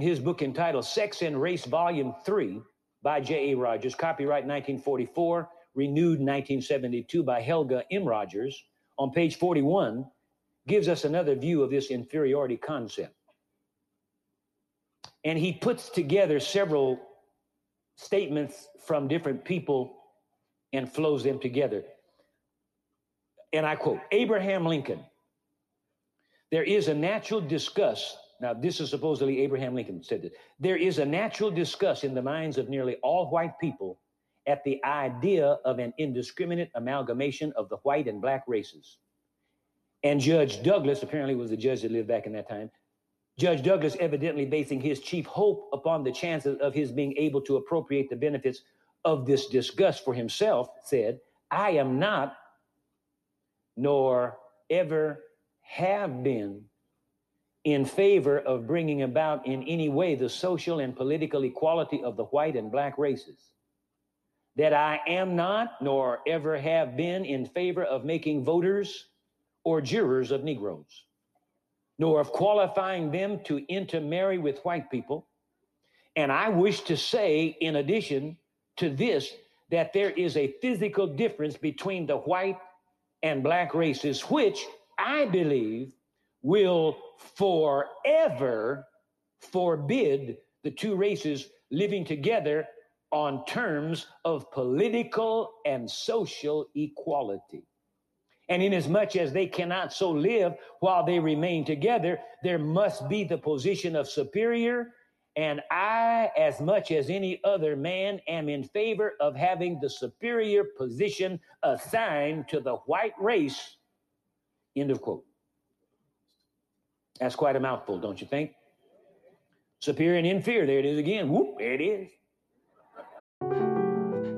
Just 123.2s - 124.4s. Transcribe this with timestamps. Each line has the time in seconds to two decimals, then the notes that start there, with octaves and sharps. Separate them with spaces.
123.41 C#3 F#4
123.51 G4
123.59 A3 F#4
123.76 F#3 G4
123.94 A3
124.12 A2 B4